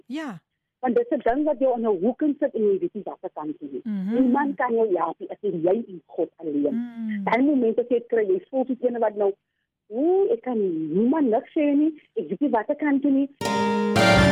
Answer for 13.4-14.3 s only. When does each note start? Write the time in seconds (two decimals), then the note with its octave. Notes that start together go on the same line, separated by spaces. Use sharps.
13.41 G#3 A#4
13.96 A2 F#3 D4 F5 G5
14.16 C2 F#2 A6